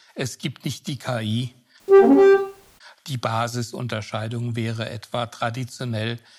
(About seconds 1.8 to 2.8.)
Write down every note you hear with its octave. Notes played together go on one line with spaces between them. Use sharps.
G4
A#3
C#4
G4